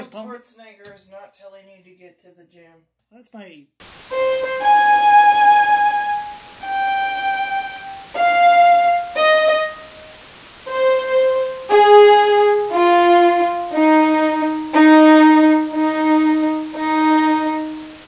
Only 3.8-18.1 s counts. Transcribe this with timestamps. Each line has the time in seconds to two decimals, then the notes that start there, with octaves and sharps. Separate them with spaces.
4.12 C5
4.61 G#5
6.64 G5
8.16 F5
9.17 D#5
10.69 C5
11.70 G#4
12.72 F4
13.73 D#4
14.75 D#4
15.75 D#4
16.77 D#4